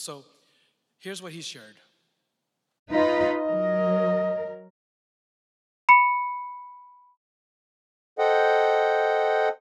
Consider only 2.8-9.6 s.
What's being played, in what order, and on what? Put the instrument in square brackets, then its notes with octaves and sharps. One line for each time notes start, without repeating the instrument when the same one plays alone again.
[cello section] D#4 F4 B4 [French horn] D#5
[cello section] F#3 A#4
[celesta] B5 C#7
[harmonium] A4 C5 D#5 F#5 G5